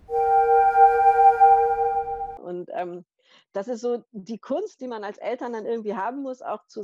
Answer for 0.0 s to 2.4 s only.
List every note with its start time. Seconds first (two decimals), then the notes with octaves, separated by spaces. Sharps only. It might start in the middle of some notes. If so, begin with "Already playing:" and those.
0.10 A#4 G5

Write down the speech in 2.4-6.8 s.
Und ähm, das ist so die Kunst, die man als Eltern dann irgendwie haben muss, auch zu